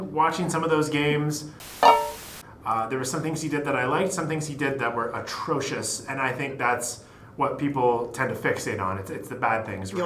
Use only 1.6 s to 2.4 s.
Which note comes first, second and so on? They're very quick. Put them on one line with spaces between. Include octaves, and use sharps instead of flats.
D5 A#5 A4